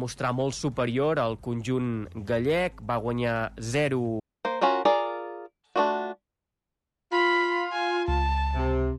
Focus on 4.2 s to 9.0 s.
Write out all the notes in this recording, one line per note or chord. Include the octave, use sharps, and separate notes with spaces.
A#3 C5
C#4 F4 F#4 A#4
F4 G#4 A#4 D5
A3 A#3 D4 F4 F#4
F4 B5
G#5
C#2 A5
C3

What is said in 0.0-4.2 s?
mostrar molt superior al conjunt gallec, va guanyar 0